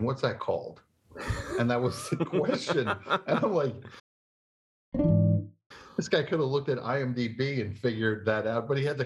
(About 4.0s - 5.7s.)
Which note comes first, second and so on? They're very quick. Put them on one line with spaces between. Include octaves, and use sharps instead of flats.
C4 D4 E3 G#2